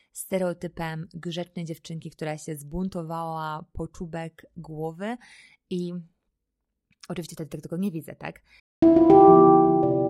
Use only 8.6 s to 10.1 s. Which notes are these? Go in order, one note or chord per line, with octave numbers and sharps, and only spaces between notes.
E4
F4
D3 G4
F3 B3
D3
F3 B3
C3 D5